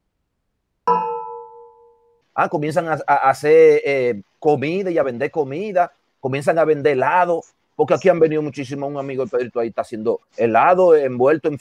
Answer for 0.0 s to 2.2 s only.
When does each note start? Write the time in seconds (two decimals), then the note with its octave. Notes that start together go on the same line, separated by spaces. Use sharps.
0.87 A#4 A5 B5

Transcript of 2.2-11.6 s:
Ah, comienzan a, hacer eh, comida y a vender comida. Comienzan a vender helado. Porque aquí han venido muchísimo un amigo de Pedrito ahí está haciendo helado envuelto en